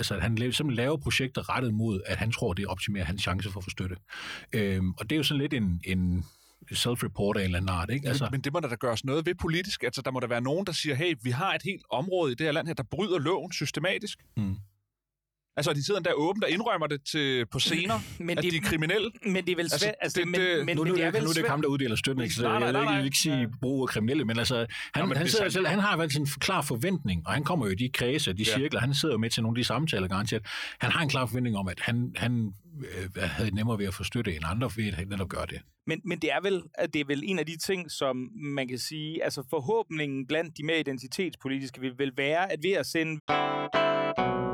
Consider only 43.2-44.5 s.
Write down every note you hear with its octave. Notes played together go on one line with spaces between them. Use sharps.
D3 G3 C4 E4 F#5
D3 G3 C4 E4 E5
C2 B2 F#3 F#5